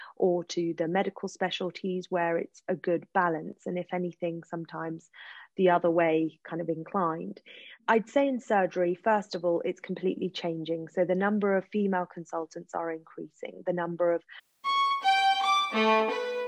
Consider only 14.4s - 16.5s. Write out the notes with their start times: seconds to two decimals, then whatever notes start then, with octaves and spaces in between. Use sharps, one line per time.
14.64 C#6
15.02 G5
15.42 D6
15.72 A3
16.10 B4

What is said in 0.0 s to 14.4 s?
or to the medical specialties where it's a good balance. And if anything, sometimes the other way kind of inclined. I'd say in surgery, first of all, it's completely changing. So the number of female consultants are increasing, the number of